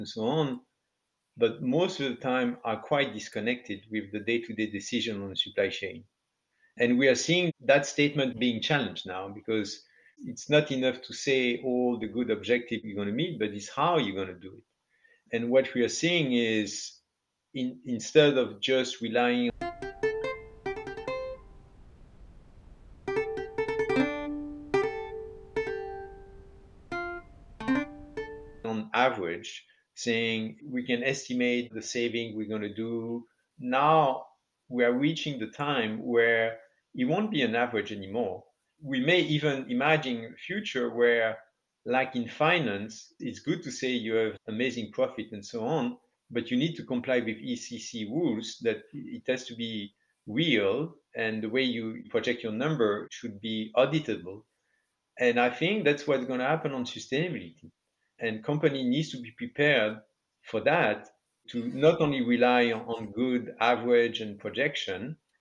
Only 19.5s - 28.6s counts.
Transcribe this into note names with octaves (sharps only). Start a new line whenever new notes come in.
F4
G4
A4
C5
G4
A4
G4
A4
C5
G4
A4
G4
A4
A4
A4
G4
C4
D4
G4
A4
A4
G4
F4
A3
C4
D4
A4